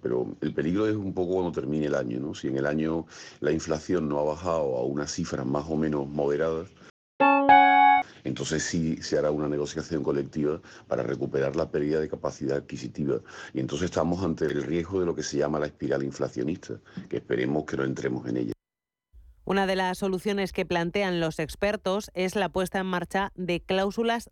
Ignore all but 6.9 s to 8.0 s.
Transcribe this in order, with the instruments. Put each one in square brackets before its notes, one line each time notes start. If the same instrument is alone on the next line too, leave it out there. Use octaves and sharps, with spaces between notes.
[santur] C#4 [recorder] A5
[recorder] F#5 [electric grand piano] G#5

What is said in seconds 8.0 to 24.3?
entonces sí se hará una negociación colectiva para recuperar la pérdida de capacidad adquisitiva. Y entonces estamos ante el riesgo de lo que se llama la espiral inflacionista, que esperemos que no entremos en ella. Una de las soluciones que plantean los expertos es la puesta en marcha de cláusulas